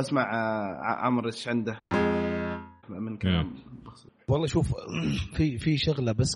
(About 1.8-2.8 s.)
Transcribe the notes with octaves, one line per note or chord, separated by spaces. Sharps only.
F2 G#3